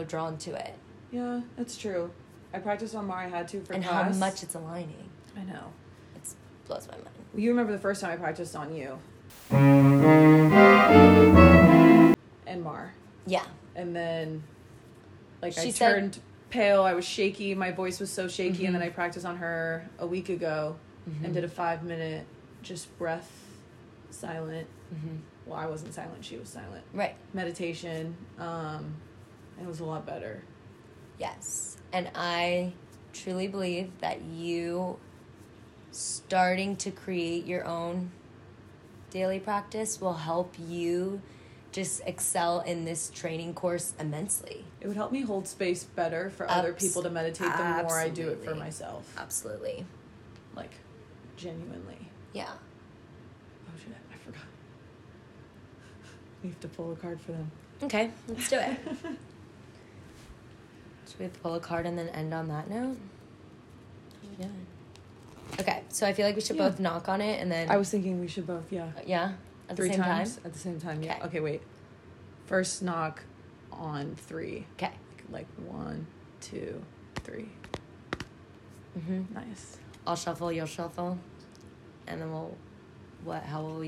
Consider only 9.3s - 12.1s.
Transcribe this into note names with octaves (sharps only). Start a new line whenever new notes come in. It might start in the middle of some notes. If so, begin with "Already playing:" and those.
C#3
D#3
G#3 B3 G4 C5 D#5 F5
F#2 A#3 D4 D#4 A4
E2 F3 C#5 E5
E3 A3 C4 E4 F4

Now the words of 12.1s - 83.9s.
and Mar, Yeah. and then, like I said- turned pale. I was shaky. My voice was so shaky, and then Mhm. I practiced on her a week ago, Mhm. and did a five minute just breath, silent. hmm Well, I wasn't silent. She was silent. Right. Meditation. Um, it was a lot better. Yes. And I truly believe that you starting to create your own daily practice will help you just excel in this training course immensely. It would help me hold space better for other people to meditate the more I do it for myself. Absolutely. Like, genuinely. Yeah. Oh shit, I forgot. We have to pull a card for them. Okay, let's do it. Should we have to pull a card and then end on that note? Yeah. Okay, so I feel like we should Yeah. both knock on it and then I was thinking we should both, yeah. Uh, yeah at three the same times time. at the same time. Yeah. Okay. Okay, wait. First knock on three. Okay. Like one, two, three. Mm-hmm. Nice. I'll shuffle, you'll shuffle, and then we'll. What? How will we